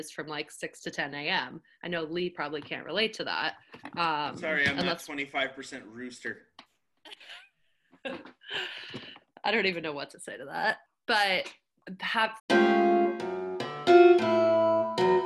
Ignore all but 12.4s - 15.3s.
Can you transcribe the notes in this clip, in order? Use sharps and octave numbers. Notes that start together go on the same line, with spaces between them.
G#3 A3 C#4 F4 G4 F5
F#2
D3
F4 F#4 F#5
A2 E4
E2 F#3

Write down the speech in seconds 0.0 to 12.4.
is from like 6 to 10 a.m i know lee probably can't relate to that um, sorry i'm unless... not 25% rooster. I don't even know what to say to that. But have,